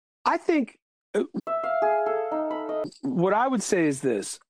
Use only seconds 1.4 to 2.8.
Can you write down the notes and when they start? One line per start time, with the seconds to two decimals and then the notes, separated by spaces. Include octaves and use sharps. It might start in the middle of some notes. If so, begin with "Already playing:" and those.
1.47 E5
1.63 F5
1.82 G#4
2.06 A4
2.31 D#4
2.51 B5
2.69 D#5